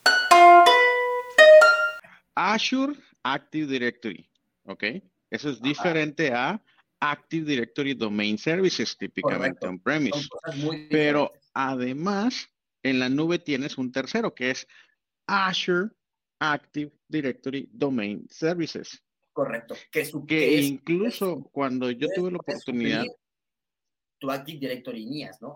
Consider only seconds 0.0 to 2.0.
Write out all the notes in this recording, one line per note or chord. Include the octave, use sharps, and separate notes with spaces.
F#6
F4
B4
D#5
F6